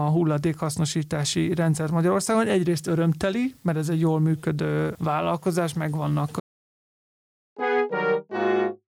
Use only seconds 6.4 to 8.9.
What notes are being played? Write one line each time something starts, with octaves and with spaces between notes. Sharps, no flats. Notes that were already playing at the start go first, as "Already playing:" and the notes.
B3 G#4
D#3 F#3 G3 A#4
G#2 G#3 A#3 F4 F#4